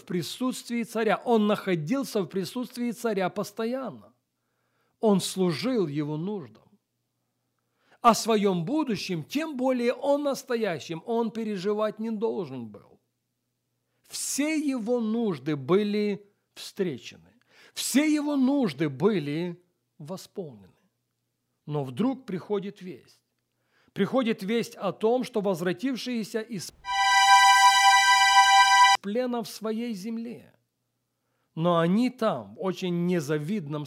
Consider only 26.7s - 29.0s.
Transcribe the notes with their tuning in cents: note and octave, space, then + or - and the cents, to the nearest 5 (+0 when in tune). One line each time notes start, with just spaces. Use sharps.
G5 +0 B5 +0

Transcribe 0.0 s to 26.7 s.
присутствии царя. Он находился в присутствии царя постоянно. Он служил его нуждам. О своем будущем, тем более о настоящем, он переживать не должен был. Все его нужды были встречены. Все его нужды были восполнены. Но вдруг приходит весть. Приходит весть о том, что возвратившиеся из